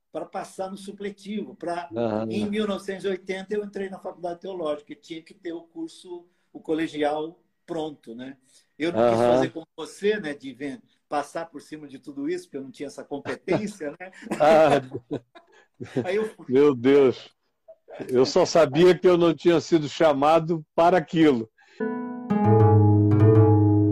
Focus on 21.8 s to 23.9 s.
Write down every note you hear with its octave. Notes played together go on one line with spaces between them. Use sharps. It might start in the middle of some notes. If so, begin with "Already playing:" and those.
Already playing: A3 B3
G#3
A2
G#2
B2
A2
G#2